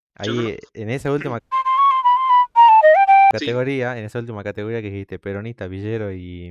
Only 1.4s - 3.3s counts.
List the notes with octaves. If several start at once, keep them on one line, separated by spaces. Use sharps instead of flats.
C6
C6
C#6
C6
B5
C6
B5
A#5
A5
D#5
G5
G5